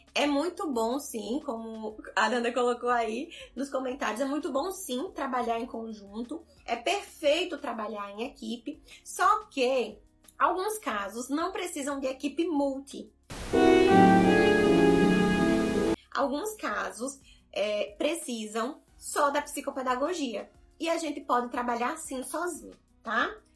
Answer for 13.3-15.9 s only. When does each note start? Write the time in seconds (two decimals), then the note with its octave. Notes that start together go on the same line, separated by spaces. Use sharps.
13.53 C4 E4 F#4 G4 A#4
13.90 A2 F#3 A3 C4 D#4 G4
14.26 A3 D4 F4 G#4 A4
14.63 F3 G#3 C#4 E4 G4 G#4
15.00 D#3 F#3 A3
15.36 E3 A3 C4 E4 A4
15.73 G3 B3 E4 A4